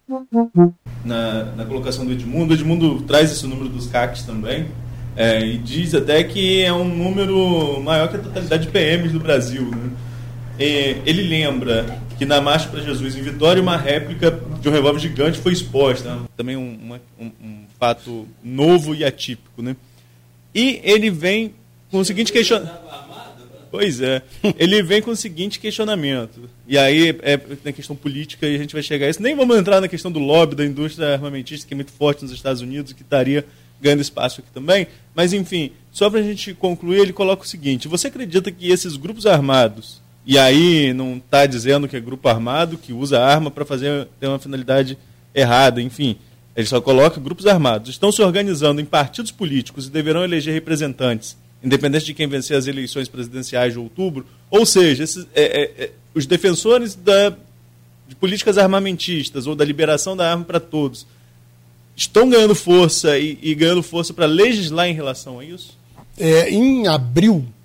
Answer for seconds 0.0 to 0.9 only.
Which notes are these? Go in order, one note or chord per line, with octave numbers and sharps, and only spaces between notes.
C4
A#3
F3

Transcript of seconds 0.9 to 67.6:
na, na colocação do Edmundo. O Edmundo traz esse número dos CACs também. É, e diz até que é um número maior que a totalidade de PMs do Brasil. Né? É, ele lembra que na Marcha para Jesus em Vitória uma réplica de um revólver gigante foi exposta. Também um, uma, um, um, fato novo e atípico. Né? E ele vem com o seguinte questionamento. Pois é. Ele vem com o seguinte questionamento. E aí é na questão política e a gente vai chegar a isso. Nem vamos entrar na questão do lobby da indústria armamentista, que é muito forte nos Estados Unidos, que estaria ganhando espaço aqui também. Mas, enfim, só para a gente concluir, ele coloca o seguinte: você acredita que esses grupos armados e aí não está dizendo que é grupo armado que usa arma para fazer ter uma finalidade errada, enfim. Ele só coloca grupos armados. Estão se organizando em partidos políticos e deverão eleger representantes, independente de quem vencer as eleições presidenciais de outubro. Ou seja, esses, é, é, é, os defensores da, de políticas armamentistas ou da liberação da arma para todos estão ganhando força e, e ganhando força para legislar em relação a isso? É, em abril